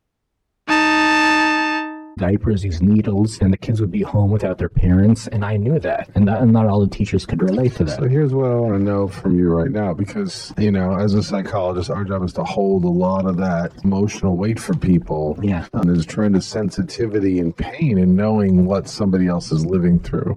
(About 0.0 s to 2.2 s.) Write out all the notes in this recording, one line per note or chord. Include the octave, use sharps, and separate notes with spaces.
D#4 A5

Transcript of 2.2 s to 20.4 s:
diapers, used needles and the kids would be home without their parents and I knew that and, that, and not all the teachers could relate to that. So here's what I want to know from you right now because, you know, as a psychologist, our job is to hold a lot of that emotional weight for people. Yeah. And there's tremendous sensitivity and pain and knowing what somebody else is living through.